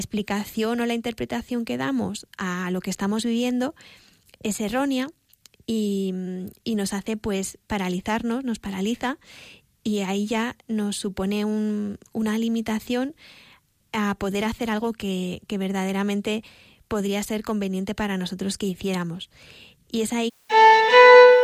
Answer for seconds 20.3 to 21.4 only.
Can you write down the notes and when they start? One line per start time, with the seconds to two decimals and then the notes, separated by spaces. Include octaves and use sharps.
20.52 A4
20.90 B4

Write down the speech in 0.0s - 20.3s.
explicación o la interpretación que damos a lo que estamos viviendo es errónea y, nos hace pues paralizarnos, nos paraliza y ahí ya nos supone una limitación a poder hacer algo que, que verdaderamente podría ser conveniente para nosotros que hiciéramos. Y es ahí